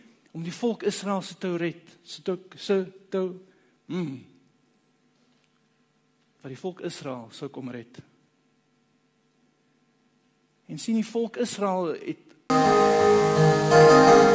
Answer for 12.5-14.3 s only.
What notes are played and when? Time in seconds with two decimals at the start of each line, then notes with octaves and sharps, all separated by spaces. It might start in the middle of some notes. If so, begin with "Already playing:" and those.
Already playing: D#3 C4 D#4
12.65 G#2
12.99 G#2
13.36 D#3
13.71 D#3 C#4 F4
13.89 C4 D#4
14.07 G#2 A#3 C#4